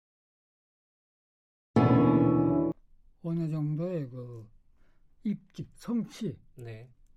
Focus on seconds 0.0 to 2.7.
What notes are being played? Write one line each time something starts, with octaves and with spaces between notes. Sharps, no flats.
D#2 B2 D3 E3 C#4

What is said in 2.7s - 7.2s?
어느 정도의 그 입직, 성취, 네.